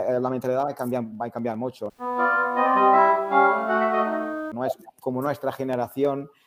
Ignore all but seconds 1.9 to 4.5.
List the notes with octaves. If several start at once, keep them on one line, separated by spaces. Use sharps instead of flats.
B3
F4 D5
B3
C4 D#5
D5
G3 D#5
E4 E5
G3
C#4 F5
A3
F#4 F#5
E5
A3
D#5
D#4